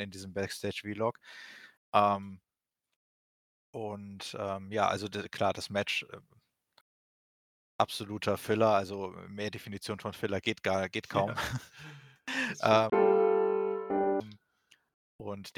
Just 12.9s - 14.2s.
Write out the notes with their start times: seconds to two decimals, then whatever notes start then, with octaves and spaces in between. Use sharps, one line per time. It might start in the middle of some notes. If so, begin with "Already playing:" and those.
12.92 G3 F4 A4
13.90 G3 D4 G4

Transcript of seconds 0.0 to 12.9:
in diesem Backstage-Vlog. Ähm, und ähm, ja, also klar, das Match äh, absoluter Filler, also mehr Definition von Filler geht gar geht kaum. Ja,